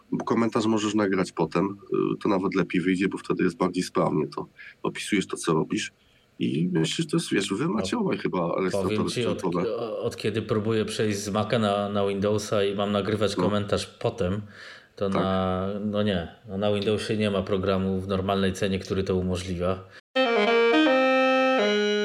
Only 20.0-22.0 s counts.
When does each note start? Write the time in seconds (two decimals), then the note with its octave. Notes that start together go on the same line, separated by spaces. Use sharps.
20.16 C4
20.25 A#3
20.36 G#3
20.47 A#3
20.73 D#4
20.87 C4
21.58 G#3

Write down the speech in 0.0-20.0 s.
Komentarz możesz nagrać potem, y, to nawet lepiej wyjdzie, bo wtedy jest bardziej sprawnie to. Opisujesz to, co robisz. I myślę, że to jest, wiesz, wy macie obaj chyba Powiem ci, od, od, kiedy próbuję przejść z Maca na, na Windowsa i mam nagrywać no. komentarz potem, to tak. na, no nie, no na Windowsie nie ma programu w normalnej cenie, który to umożliwia.